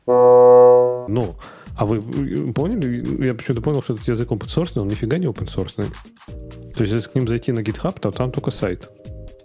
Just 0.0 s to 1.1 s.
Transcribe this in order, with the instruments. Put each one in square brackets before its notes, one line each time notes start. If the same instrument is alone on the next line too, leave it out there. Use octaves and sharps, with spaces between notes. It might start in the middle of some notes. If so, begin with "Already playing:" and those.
[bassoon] B2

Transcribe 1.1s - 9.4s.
Но, а вы поняли? Я почему-то понял, что этот язык open source, но он нифига не open source. То есть, если к ним зайти на GitHub, то там только сайт.